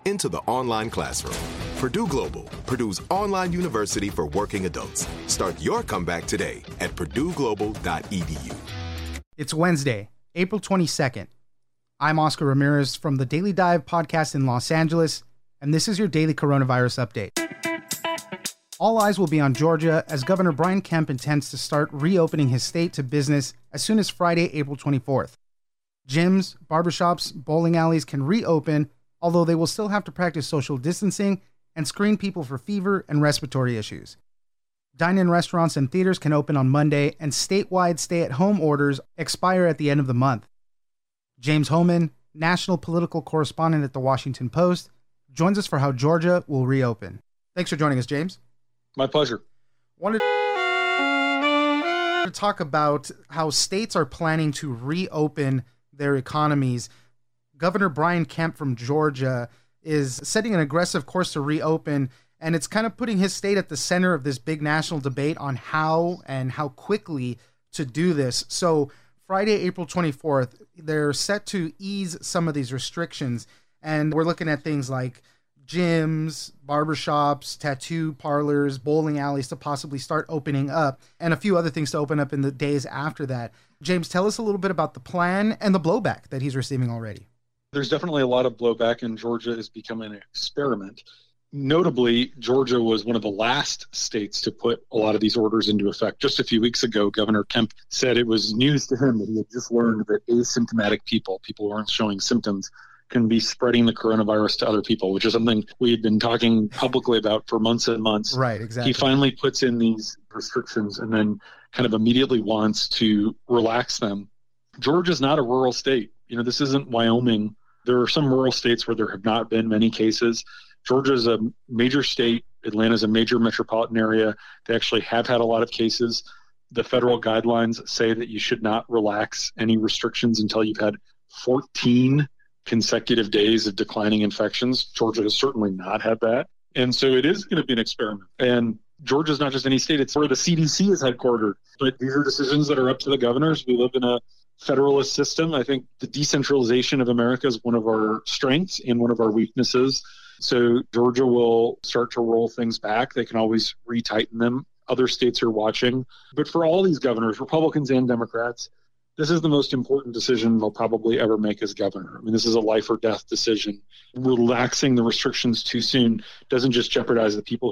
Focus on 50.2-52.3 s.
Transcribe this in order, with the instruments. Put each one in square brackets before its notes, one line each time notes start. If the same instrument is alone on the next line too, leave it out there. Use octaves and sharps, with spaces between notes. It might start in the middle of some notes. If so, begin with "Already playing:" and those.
Already playing: [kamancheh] G#4 [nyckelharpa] B4
[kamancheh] F#4 [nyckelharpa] F5
[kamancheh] C#4
[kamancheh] D4 [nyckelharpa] D5
[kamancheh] F4 [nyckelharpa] F#5